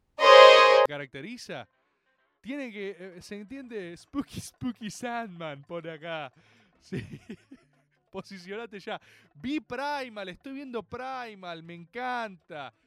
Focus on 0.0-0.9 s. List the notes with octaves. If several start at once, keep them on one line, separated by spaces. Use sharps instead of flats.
G#4 A#4 C5 C#5 D#5